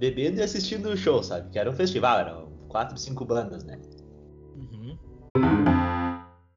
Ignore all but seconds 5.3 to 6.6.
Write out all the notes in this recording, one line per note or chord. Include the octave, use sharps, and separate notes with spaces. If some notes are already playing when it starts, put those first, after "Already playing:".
C3
E2
G#2
D3
F2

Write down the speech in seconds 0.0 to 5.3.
bebendo e assistindo o show, sabe? Que era um festival, eram quatro, cinco bandas, né? Uhum.